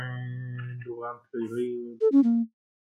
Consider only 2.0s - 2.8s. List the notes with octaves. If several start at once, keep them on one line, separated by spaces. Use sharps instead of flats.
A4
C#4
A#3